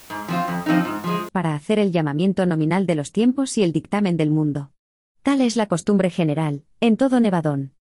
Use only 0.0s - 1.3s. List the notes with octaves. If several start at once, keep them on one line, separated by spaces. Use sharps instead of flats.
G#2
F3 C4 F4
F2
F3 C4 D#4
G#2
F3 G#3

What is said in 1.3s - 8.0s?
para hacer el llamamiento nominal de los tiempos y el dictamen del mundo. Tal es la costumbre general, en todo Nevadón.